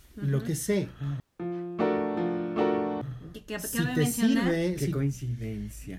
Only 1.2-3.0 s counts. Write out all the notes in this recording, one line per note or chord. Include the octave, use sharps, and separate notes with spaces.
F3
A3 D4 F#4 A#4
F3
A3 D4 F#4 A#4